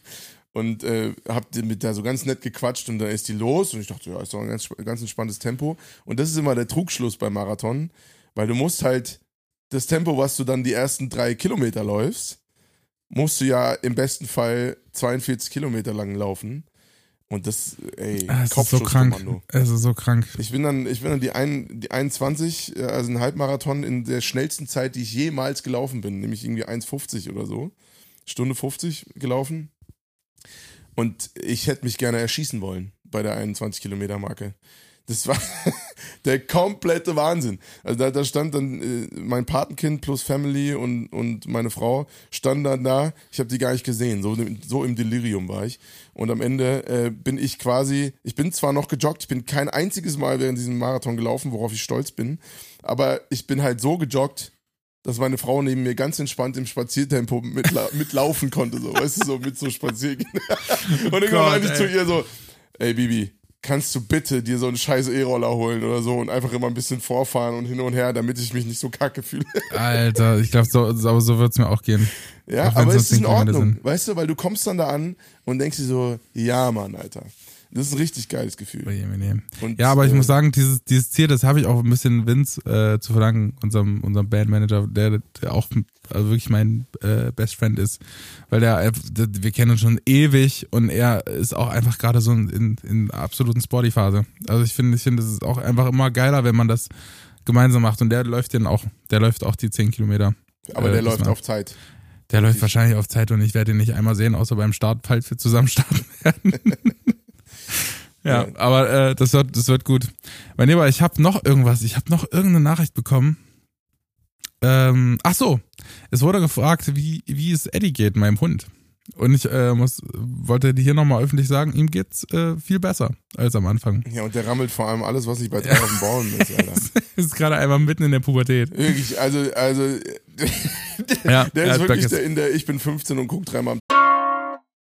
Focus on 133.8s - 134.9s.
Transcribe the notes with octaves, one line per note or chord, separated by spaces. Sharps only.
C#4 D#4 F4 C#5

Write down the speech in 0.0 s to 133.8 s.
und äh, hab mit der so ganz nett gequatscht und dann ist die los und ich dachte, ja, ist doch ein ganz, ganz entspanntes Tempo. Und das ist immer der Trugschluss beim Marathon, weil du musst halt das Tempo, was du dann die ersten drei Kilometer läufst, musst du ja im besten Fall 42 Kilometer lang laufen. Und das, ey, Ah, Es ist so krank. Kopfschusskommando. Es ist so krank. Ich bin dann, ich bin dann die, ein, die 21, äh, also ein Halbmarathon in der schnellsten Zeit, die ich jemals gelaufen bin, nämlich irgendwie 1,50 oder so. Stunde 50 gelaufen. Und ich hätte mich gerne erschießen wollen bei der 21 Kilometer Marke. Das war der komplette Wahnsinn. Also da, da stand dann äh, mein Patenkind plus Family und, und meine Frau standen dann da. Ich habe die gar nicht gesehen. So, so im Delirium war ich. Und am Ende äh, bin ich quasi, ich bin zwar noch gejoggt, ich bin kein einziges Mal während diesem Marathon gelaufen, worauf ich stolz bin, aber ich bin halt so gejoggt, dass meine Frau neben mir ganz entspannt im Spaziertempo mitla mitlaufen konnte, so, weißt du, so mit so spazieren. Und irgendwann Gott, meinte ich zu ihr so, ey Bibi, kannst du bitte dir so einen scheiß E-Roller holen oder so und einfach immer ein bisschen vorfahren und hin und her, damit ich mich nicht so kacke fühle. Alter, ich glaube, so, so, so wird es mir auch gehen. Ja, Auch aber es ist in Ordnung, weißt du, weil du kommst dann da an und denkst dir so, ja Mann, Alter. Das ist ein richtig geiles Gefühl. Und, Ja, aber ich äh, muss sagen, dieses, dieses Ziel, das habe ich auch ein bisschen Vince äh, zu verdanken, unserem, unserem Bandmanager, der, der auch also wirklich mein äh, Best Friend ist. Weil der, äh, der, wir kennen uns schon ewig und er ist auch einfach gerade so in, in absoluten Sporty-Phase. Also ich finde, ich finde, es ist auch einfach immer geiler, wenn man das gemeinsam macht. Und der läuft den auch, der läuft auch die 10 Kilometer. aber äh, der läuft auf Zeit. Der läuft wahrscheinlich auf Zeit und ich werde ihn nicht einmal sehen, außer beim Start, falls wir zusammen starten werden. ja, Ja. aber äh, das wird, das wird gut. Mein Lieber, ich habe noch irgendwas, ich habe noch irgendeine Nachricht bekommen. Ähm, ach so, es wurde gefragt, wie, wie es Eddie geht, meinem Hund. Und ich äh, muss, wollte hier nochmal öffentlich sagen, ihm geht's äh, viel besser als am Anfang. Ja, und der rammelt vor allem alles, was nicht bei drei auf dem Baum ist, Alter. ist gerade einmal mitten in der Pubertät. Wirklich, also, also Ja, der er ist wirklich der in der Ich bin 15 und guck dreimal am